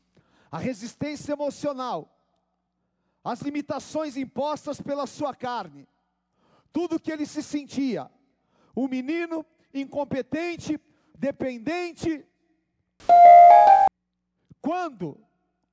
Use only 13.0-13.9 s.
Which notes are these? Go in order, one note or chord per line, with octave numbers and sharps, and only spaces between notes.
F5
D#5
G#5
G5